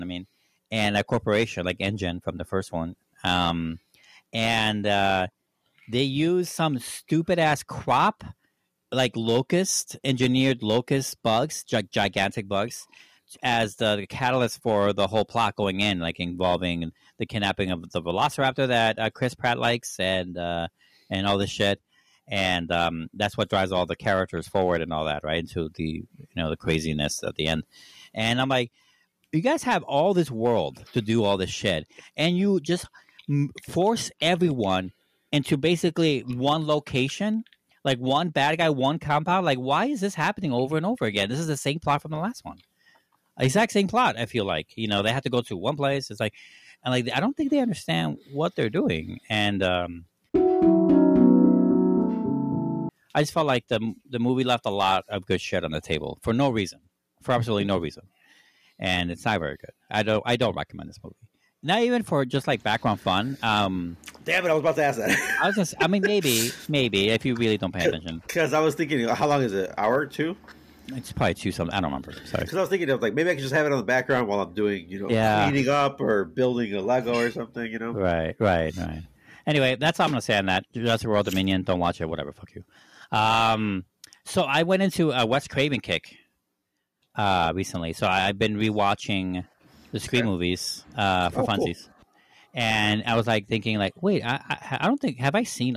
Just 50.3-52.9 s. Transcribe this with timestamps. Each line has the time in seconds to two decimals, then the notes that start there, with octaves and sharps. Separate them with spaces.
50.34 E4 F#4
50.61 F#3 E4
50.89 C#4 D#4
51.16 F#3 B3
51.44 E4
51.70 F#3
51.97 A3
52.25 C#3
52.52 E3